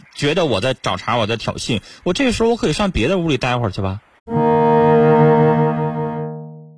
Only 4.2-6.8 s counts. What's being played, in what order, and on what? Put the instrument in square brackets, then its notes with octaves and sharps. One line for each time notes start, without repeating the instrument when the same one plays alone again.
[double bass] D#3 A#3